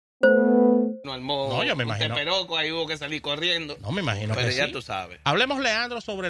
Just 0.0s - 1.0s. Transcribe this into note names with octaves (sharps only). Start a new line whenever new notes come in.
A3 B3 C5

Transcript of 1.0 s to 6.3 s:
nos armó No, yo me imagino. ahí hubo que salir corriendo. No, me imagino pero que ya sí. tú sabes. Hablemos, Leandro, sobre